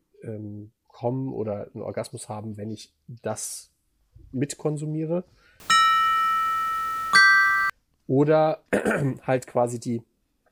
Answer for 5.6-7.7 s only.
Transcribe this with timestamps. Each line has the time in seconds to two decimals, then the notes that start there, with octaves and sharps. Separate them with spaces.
5.70 E6 A#6 D7 F#7
7.13 D6 G6 B6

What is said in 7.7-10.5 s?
Oder halt quasi die,